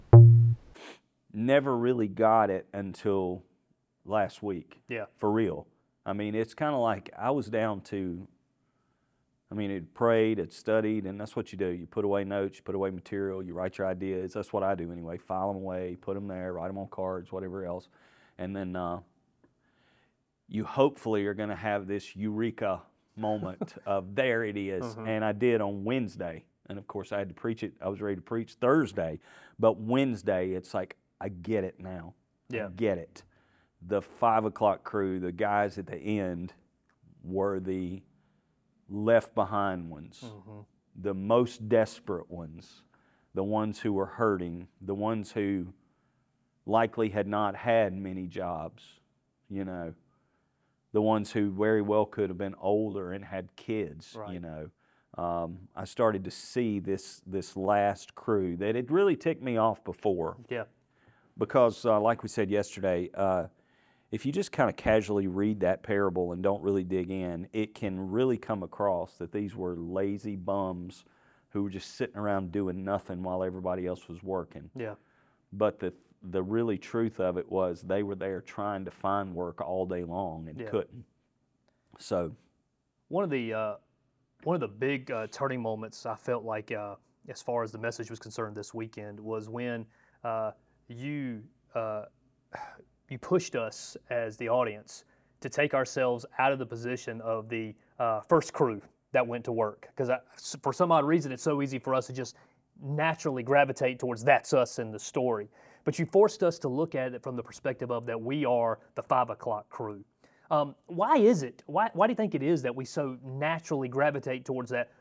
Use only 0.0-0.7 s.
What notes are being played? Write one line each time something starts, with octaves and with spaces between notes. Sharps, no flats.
A#2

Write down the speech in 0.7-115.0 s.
never really got it until last week Yeah. for real. I mean, it's kind of like I was down to, I mean, it prayed, it studied, and that's what you do. You put away notes, you put away material, you write your ideas. That's what I do anyway. File them away, put them there, write them on cards, whatever else. And then uh, you hopefully are going to have this eureka moment of there it is. And I did on Wednesday. And of course, I had to preach it. I was ready to preach Thursday. But Wednesday, it's like, I get it now. Yeah. I get it. The five o'clock crew, the guys at the end, were the left behind ones, the most desperate ones, the ones who were hurting, the ones who likely had not had many jobs, you know, the ones who very well could have been older and had kids, you know. Um, I started to see this this last crew that had really ticked me off before. Yeah. because, uh, like we said yesterday, uh, if you just kind of casually read that parable and don't really dig in, it can really come across that these were lazy bums who were just sitting around doing nothing while everybody else was working. Yeah. But the the really truth of it was they were there trying to find work all day long and Yeah. couldn't. So One of the uh, one of the big uh, turning moments I felt like, uh, as far as the message was concerned this weekend, was when uh, you uh, you pushed us as the audience to take ourselves out of the position of the uh, first crew that went to work because for some odd reason it's so easy for us to just naturally gravitate towards that's us in the story but you forced us to look at it from the perspective of that we are the five o'clock crew um, why is it? Why, why do you think it is that we so naturally gravitate towards that?